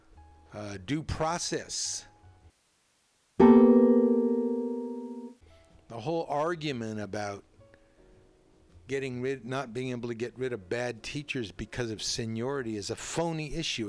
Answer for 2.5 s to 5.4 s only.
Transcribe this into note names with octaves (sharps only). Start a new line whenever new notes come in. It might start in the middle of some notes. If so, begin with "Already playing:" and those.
A#3 B3 G4 A4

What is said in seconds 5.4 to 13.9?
The whole argument about getting rid, not being able to get rid of bad teachers because of seniority is a phony issue.